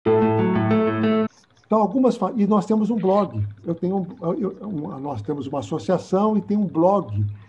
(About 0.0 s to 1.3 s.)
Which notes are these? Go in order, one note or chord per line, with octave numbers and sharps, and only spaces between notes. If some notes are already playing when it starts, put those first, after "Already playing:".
A2 A4
A2
F#3
A2
A3
A2
A3